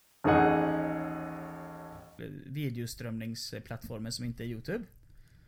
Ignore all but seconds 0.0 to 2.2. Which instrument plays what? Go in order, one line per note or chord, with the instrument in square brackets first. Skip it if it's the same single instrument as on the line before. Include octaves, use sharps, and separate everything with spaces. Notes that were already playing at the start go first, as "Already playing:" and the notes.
[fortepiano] A1 D#2 D#4 G#4 F#5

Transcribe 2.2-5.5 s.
videoströmningsplattformen som inte är YouTube.